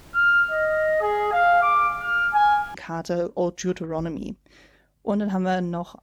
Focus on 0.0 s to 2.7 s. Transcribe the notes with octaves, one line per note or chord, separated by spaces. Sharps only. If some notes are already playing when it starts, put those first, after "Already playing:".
F6
D#5
G#4
F5
D6
F6
G#5